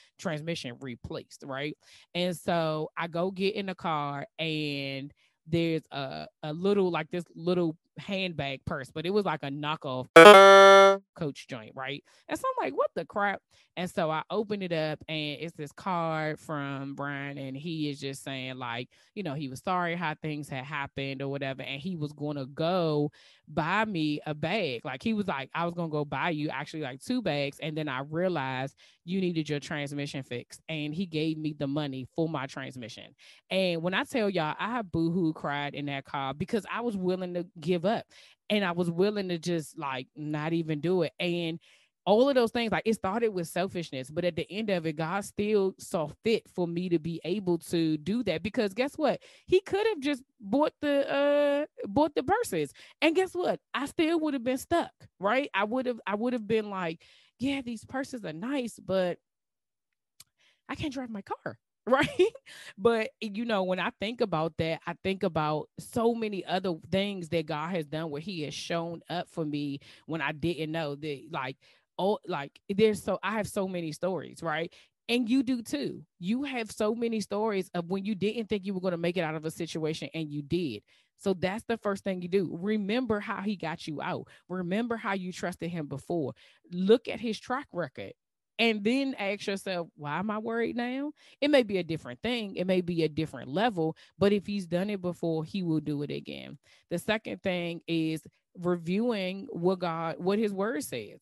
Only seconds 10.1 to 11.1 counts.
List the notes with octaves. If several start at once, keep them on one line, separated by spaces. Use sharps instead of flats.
E3
G#3
G3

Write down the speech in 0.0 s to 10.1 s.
transmission replaced, right? And so I go get in the car and there's a, a little like this little handbag purse, but it was like a knockoff